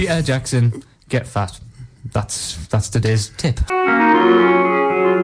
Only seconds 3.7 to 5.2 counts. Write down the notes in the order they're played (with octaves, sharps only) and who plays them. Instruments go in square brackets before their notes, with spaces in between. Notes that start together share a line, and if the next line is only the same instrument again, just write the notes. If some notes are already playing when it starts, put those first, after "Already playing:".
Already playing: [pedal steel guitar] F#4
[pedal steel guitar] A#3 [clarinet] C#4
[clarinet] D#4
[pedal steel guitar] F#3 [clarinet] F4
[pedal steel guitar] C#4
G#4
F#3
[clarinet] F4